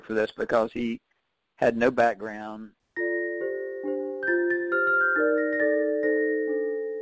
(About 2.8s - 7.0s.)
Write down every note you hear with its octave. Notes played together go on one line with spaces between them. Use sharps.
F4 A4 D5 A#6
G4 C5
D4 G4 C5
G6
F4 C5 A6
A6
G4 C5 F6
F6
G6
D#4 A#4 D5 A6
A#6
A#6
D#4 A4 D5 A6
D#4 A4 C5 A#6
D4 A4 C5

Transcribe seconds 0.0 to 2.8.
for this because he had no background